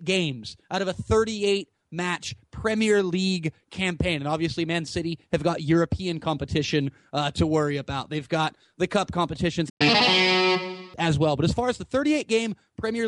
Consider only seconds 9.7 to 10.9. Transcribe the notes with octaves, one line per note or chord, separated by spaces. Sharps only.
D3
A#3
G#3
B3
F#3